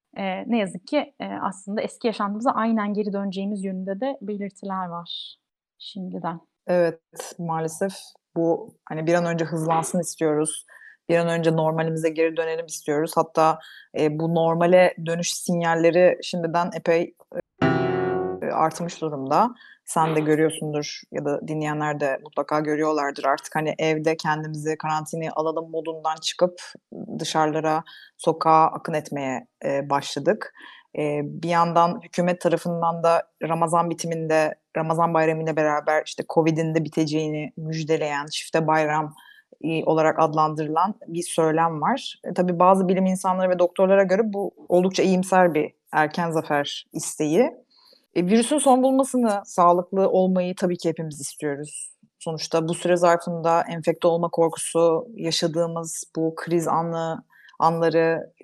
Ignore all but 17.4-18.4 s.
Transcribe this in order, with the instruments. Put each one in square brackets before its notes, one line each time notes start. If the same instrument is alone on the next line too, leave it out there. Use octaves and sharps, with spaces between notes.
[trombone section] F#2 F3 F#4 [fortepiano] C3 E3